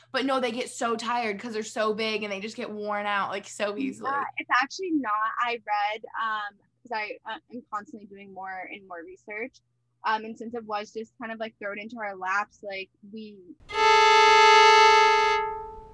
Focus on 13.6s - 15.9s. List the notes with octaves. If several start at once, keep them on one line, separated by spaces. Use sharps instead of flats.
G#4 A4